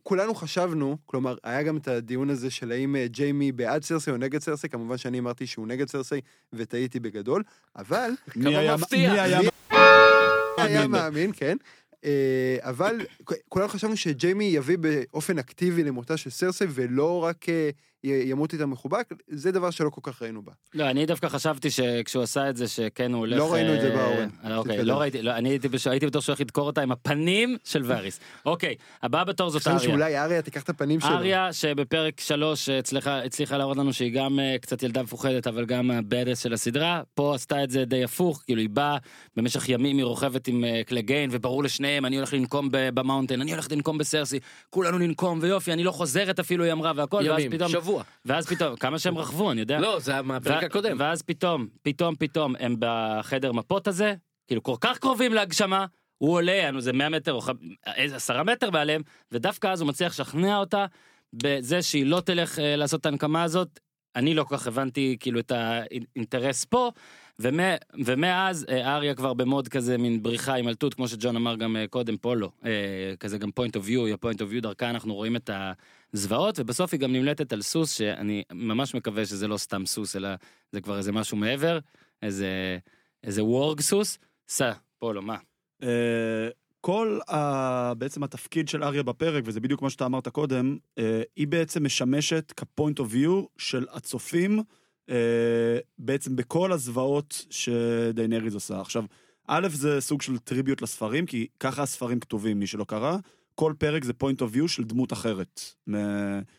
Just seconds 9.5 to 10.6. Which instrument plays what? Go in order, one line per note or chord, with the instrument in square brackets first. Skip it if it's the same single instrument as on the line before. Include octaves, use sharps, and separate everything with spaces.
[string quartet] A4 C#5 A5 C#6 D#6 F6